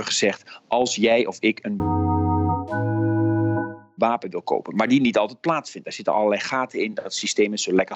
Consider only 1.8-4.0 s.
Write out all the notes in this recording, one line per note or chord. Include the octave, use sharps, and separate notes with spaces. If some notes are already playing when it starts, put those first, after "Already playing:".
Already playing: F#2 E3 B3 D#4 G#4
A2 G#3 C#4 E4 B4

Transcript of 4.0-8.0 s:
wapen wil kopen. Maar die niet altijd plaatsvindt. Daar zitten allerlei gaten in. Dat systeem is zo lekker